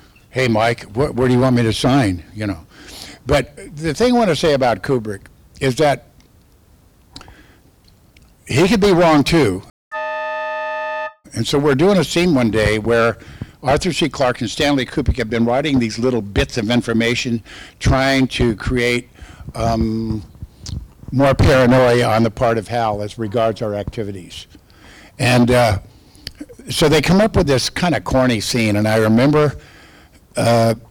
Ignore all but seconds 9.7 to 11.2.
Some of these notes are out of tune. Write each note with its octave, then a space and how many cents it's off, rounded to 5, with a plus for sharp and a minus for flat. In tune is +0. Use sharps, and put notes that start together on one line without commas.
D#5 +0 A5 +0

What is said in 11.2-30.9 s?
And so we're doing a scene one day where Arthur C. Clarke and Stanley Kubrick have been writing these little bits of information, trying to create um, more paranoia on the part of Hal as regards our activities. And uh, so they come up with this kind of corny scene, and I remember uh,